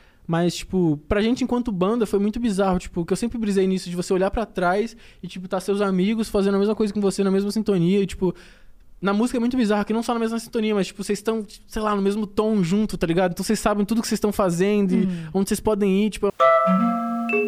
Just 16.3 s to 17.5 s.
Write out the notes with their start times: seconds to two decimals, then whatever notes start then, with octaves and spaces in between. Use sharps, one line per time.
16.40 C5 E5 D6 E6
16.66 F#3
16.79 A#3
17.29 G#4 E7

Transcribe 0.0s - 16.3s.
Mas, tipo, pra gente enquanto banda foi muito bizarro, tipo, que eu sempre brisei nisso de você olhar pra trás e, tipo, tá seus amigos fazendo a mesma coisa que você, na mesma sintonia e, tipo, na música é muito bizarro, que não só na mesma sintonia, mas, tipo, vocês estão, sei lá, no mesmo tom junto, tá ligado? Então vocês sabem tudo que vocês estão fazendo e onde vocês podem ir, tipo, é